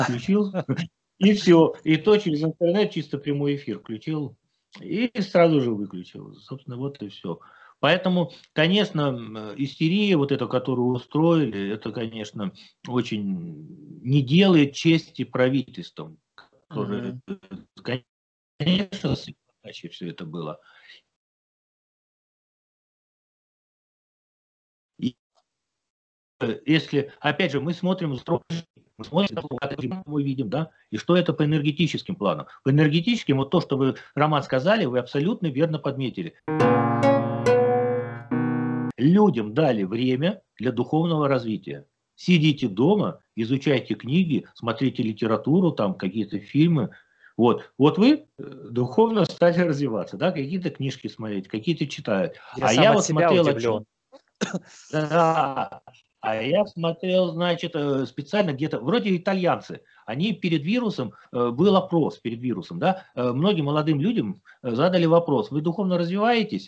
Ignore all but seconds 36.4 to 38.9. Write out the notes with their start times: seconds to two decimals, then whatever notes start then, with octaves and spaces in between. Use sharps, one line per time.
36.48 D#3
36.60 A#2 C#3 B3
37.03 C#4
37.46 B3
38.31 B2 D#3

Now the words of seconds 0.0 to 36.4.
включил. И все. И то через интернет чисто прямой эфир включил. И сразу же выключил. Собственно, вот и все. Поэтому, конечно, истерия, вот эта, которую устроили, это, конечно, очень не делает чести правительствам, которые, mm-hmm. конечно, иначе все это было. И э, если, опять же, мы смотрим строго мы смотрим, как мы видим, да, и что это по энергетическим планам. По энергетическим, вот то, что вы, Роман, сказали, вы абсолютно верно подметили.